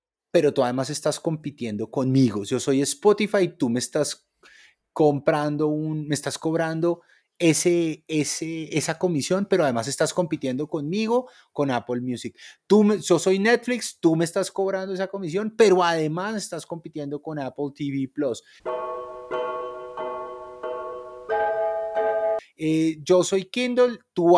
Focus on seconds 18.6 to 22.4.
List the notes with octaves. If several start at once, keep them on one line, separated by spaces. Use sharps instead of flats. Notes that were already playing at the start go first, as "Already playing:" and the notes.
F#4 B4 D#5 A5 C#6
F#4 B4 D#5 A5 C#6
F#4 B4 D#5 A5 C#6
F#4 B4 D#5 A5 C#6
A4 C#5 E5 G#5
A4 C#5 E5 G#5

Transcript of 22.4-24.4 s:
Eh, yo soy Kindle, tú